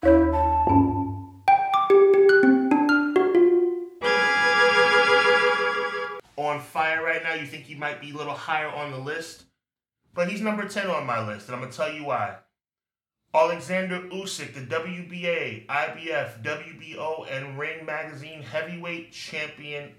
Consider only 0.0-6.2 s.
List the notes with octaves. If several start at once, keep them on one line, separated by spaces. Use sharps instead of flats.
D#2 E4 C#5 G6
A5
G2 C#4
G5
D6
G4
G4
F#6
C4
D4
F6
F#4
F4
G#4 B4 D6 F6 G#6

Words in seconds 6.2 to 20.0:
on fire right now. You think he might be a little higher on the list. But he's number 10 on my list, and I'm going to tell you why. Alexander Usyk, the WBA, IBF, WBO, and Ring Magazine heavyweight champion